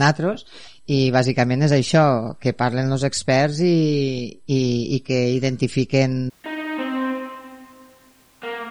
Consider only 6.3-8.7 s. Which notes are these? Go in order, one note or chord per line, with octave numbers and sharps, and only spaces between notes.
D#4
C4
A#3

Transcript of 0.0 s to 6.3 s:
natros i bàsicament és això, que parlen els experts i, i, i que identifiquen